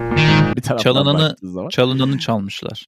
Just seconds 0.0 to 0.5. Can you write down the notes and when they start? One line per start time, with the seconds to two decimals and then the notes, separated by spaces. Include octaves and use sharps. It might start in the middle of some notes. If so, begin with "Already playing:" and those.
Already playing: A#2
0.11 A#2
0.17 D#3
0.28 G#2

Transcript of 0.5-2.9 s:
Bir Çalınanı çalınanı çalmışlar.